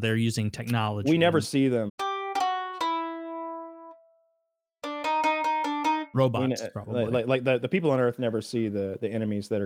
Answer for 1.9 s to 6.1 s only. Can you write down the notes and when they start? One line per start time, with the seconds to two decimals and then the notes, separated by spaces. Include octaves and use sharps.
1.99 G4
2.35 G4
2.40 F#4
2.81 E4
4.84 D4
5.04 D#4
5.24 D#4
5.44 D#4
5.64 D4
5.84 D#4